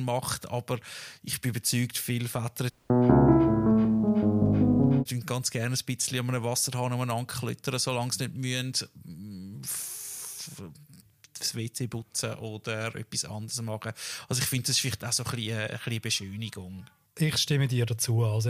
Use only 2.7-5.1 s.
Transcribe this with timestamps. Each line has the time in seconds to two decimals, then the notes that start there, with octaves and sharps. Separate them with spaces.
2.90 B2
3.09 C#2
3.28 E4
3.47 A2
3.66 A3
3.85 A3
4.03 G#3
4.22 G#2
4.41 G#1
4.61 B3
4.79 C#3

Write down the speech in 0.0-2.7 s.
macht. Aber ich bin überzeugt, viele Väter